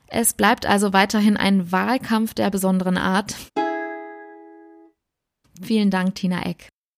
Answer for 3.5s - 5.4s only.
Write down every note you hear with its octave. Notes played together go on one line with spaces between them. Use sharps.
E4 G#4